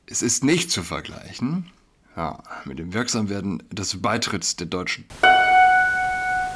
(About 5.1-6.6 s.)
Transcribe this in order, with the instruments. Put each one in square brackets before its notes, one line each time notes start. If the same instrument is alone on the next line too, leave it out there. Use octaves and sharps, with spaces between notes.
[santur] F#5